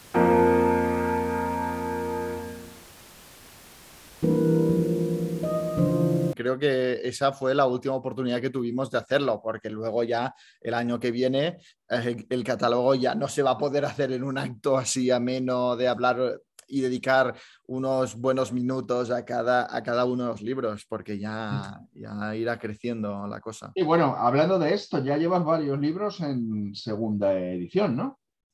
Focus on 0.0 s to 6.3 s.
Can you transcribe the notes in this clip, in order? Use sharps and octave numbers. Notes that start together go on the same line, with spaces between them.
F2 F3 A#3
E3 G3 A#3 D4 A#4 B4
F3 G#3
D#5
C#3 E3 F3 D4 F4 C5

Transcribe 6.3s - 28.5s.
Creo que esa fue la última oportunidad que tuvimos de hacerlo, porque luego ya el año que viene eh, el catálogo ya no se va a poder hacer en un acto así ameno de hablar y dedicar unos buenos minutos a cada, a cada uno de los libros, porque ya, ya irá creciendo la cosa. Y bueno, hablando de esto, ya llevas varios libros en segunda edición, ¿no?